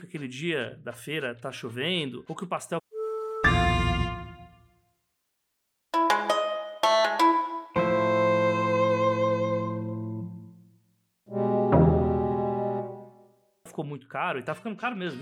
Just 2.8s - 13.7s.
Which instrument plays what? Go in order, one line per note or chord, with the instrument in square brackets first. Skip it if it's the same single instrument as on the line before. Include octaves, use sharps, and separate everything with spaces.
[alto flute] A4
[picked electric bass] D1 A#1 E2 [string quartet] F4 F5 [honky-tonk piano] D6 A6
[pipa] E4
G#3
D#5
A3
G#3
E4
[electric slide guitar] A2 F3 E5 [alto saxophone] C5
[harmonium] B2 G3 G#3
[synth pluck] E2 C#3